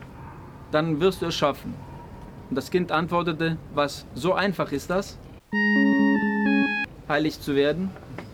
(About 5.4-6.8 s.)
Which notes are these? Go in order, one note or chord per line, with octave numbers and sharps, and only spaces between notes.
G#3 A#5
C#4
A#5
G#3
A5
G#3
C#4 G#5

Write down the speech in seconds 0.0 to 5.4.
Dann wirst du es schaffen. Und das Kind antwortete, was so einfach ist das,